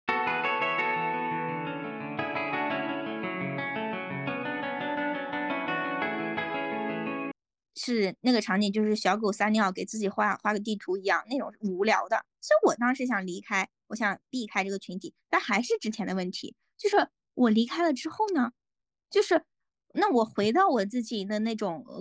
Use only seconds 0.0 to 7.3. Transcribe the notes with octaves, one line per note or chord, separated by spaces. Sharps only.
B3 F#4 A4
E3 G#4 B4
B3 A4 C#5
E3 C#5 E5
B3 F#4 A4
E3
B3
E3
D3
C#4
A3
D3
D3 E4 G#4
C#4 E4 G#4
A3 D4 F#4
D3 C#4 E4
C#4
A3
F#3
C#3
C#4
A3
F#3
C#3
B3 C#4
F#3 D4
B3 C#4
F#3 D4
B3 D4
F#3 C#4
B3 D4
F#3 C#4 E4
E3 D4 F#4
C#4
A3 E4 G#4
E3
E3 E4 G#4
C#4
A3
E3
C#4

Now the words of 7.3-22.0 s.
是那个场景，就是小狗撒尿给自己画画个地图一样，那种无聊的。所以我当时想离开，我想避开这个群体，但还是之前的问题，就是我离开了之后呢，就是那我回到我自己的那种